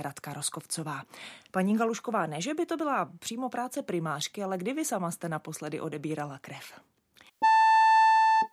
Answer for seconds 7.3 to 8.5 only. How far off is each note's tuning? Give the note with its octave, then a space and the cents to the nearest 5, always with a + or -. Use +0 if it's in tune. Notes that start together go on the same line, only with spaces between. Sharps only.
A5 +10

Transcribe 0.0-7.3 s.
Radka Roskovcová. Paní Galušková, ne, že by to byla přímo práce primářky, ale kdy vy sama jste naposledy odebírala krev?